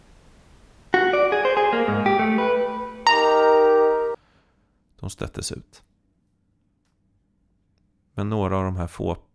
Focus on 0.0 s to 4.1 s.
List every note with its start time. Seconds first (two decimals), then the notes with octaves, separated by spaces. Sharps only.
0.94 F#4
1.13 D5
1.32 G#4
1.45 C5
1.57 G#4
1.73 A#3
1.88 G#2
2.06 G4
2.19 A3
2.38 B4
3.07 D#4 G4 A#4 A#5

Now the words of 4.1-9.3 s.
De stöttes ut. Men några av de här få